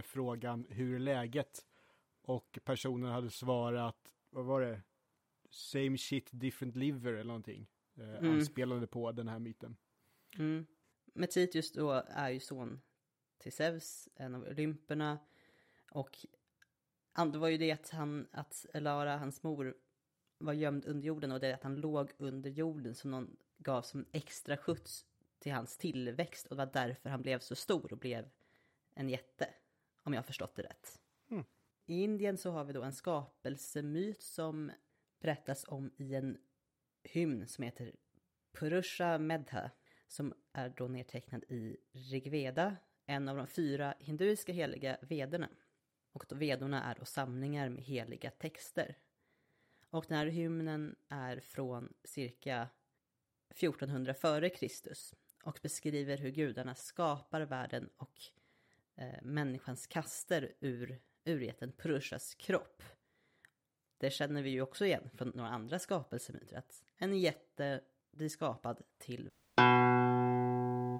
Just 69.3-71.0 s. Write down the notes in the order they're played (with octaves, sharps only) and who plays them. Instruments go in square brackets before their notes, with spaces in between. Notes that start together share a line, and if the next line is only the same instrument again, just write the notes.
[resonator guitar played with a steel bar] B2